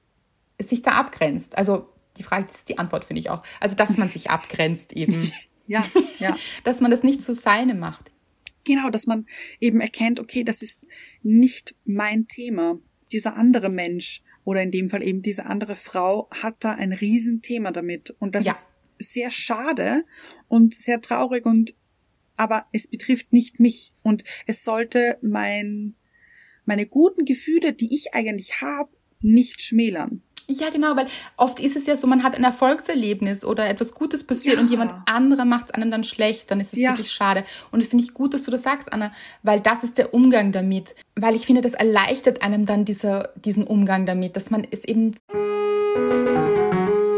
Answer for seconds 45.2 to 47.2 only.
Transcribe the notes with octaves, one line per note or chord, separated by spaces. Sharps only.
G#3 G#4
B3
B3
B3 G#4
D#3
G#3
G#3 F#4
F#3
G#3 G#4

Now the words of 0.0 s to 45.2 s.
sich da abgrenzt. Also die Frage ist die Antwort, finde ich auch. Also, dass man sich abgrenzt eben. Ja, ja. dass man das nicht zu seine macht. Genau, dass man eben erkennt, okay, das ist nicht mein Thema. dieser andere Mensch oder in dem Fall eben diese andere Frau hat da ein Riesenthema damit. Und das Ja. ist sehr schade und sehr traurig und aber es betrifft nicht mich und es sollte mein meine guten Gefühle, die ich eigentlich habe, nicht schmälern. Ja, genau, weil oft ist es ja so, man hat ein Erfolgserlebnis oder etwas Gutes passiert Ja. und jemand anderer macht es einem dann schlecht, dann ist es Ja. wirklich schade. Und das finde ich gut, dass du das sagst, Anna, weil das ist der Umgang damit. Weil ich finde, das erleichtert einem dann dieser, diesen Umgang damit, dass man es eben